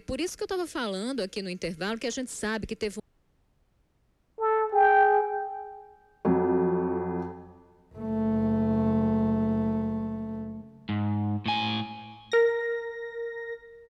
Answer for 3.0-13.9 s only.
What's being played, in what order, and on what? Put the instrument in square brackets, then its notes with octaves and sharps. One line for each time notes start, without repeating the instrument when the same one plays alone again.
[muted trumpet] A4
[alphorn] G#4 [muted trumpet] G5
[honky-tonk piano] F2 [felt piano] F#3
[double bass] F#1 A3
[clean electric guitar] G#2
A2 G#5
[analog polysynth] A#4 A#6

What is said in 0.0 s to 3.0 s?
Por isso que eu estava falando aqui no intervalo que a gente sabe que teve